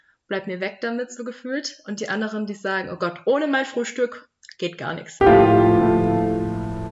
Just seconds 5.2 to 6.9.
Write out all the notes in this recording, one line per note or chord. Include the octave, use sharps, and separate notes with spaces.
G4
A2 F3 A3 E4 F4
A2 F3 A3 E4